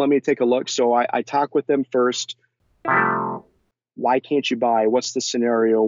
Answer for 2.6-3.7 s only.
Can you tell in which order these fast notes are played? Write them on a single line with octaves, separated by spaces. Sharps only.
E4 C3 F3 G3 A3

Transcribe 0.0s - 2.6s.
Let me take a look. So I, I talk with them first.